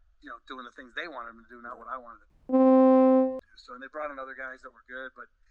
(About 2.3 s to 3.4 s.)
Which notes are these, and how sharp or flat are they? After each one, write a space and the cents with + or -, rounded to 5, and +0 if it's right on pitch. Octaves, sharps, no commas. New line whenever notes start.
C4 -5